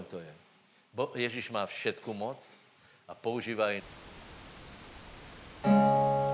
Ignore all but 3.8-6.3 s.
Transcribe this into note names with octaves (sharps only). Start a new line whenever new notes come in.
C#3 G#3